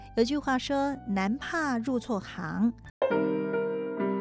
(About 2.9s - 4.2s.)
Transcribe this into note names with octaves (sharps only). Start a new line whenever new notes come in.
C5
C3 D#3 G3 A#4
A#4
C3 G3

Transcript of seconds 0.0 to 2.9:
有句话说：“男怕入错行，